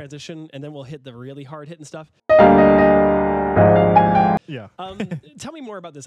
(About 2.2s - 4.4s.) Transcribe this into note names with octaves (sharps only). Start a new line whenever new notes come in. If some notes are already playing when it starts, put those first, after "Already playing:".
D#5
D2 D3 G3 A#3 F5
D#5
D#5
G#1 G#2 F3 G#3 D#5
F5
G#5
G5